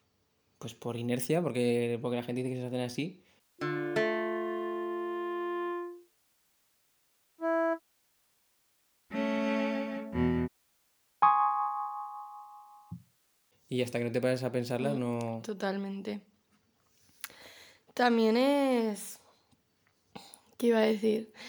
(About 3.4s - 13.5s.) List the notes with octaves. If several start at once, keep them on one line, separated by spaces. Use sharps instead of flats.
D3 F4
A3
E4
A3 C#4
E2 B2
G#5 C6 C#6 D#6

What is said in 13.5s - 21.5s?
y hasta que no te pares a pensarlas, no... totalmente. También es... ¿Qué iba a decir?